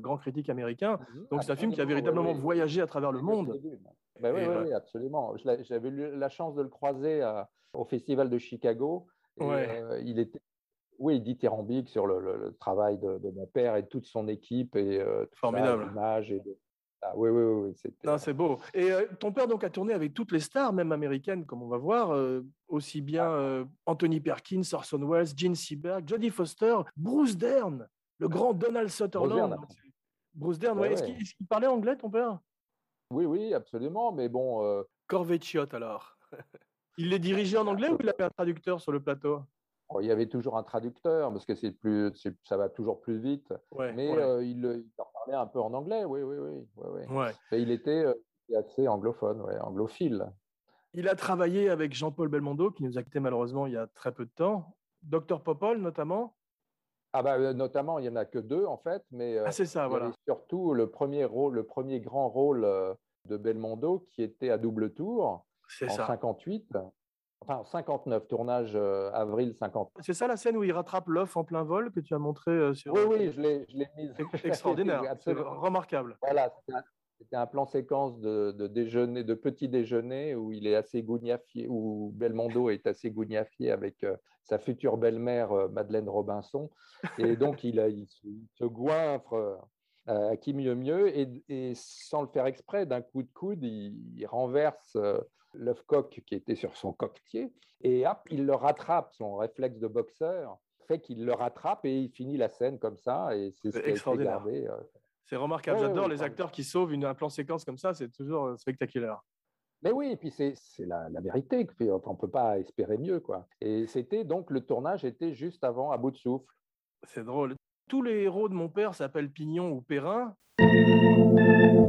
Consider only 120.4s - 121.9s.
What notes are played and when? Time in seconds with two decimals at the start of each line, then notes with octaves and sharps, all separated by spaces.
120.59 A#2 F3 A3 A#5
121.37 A5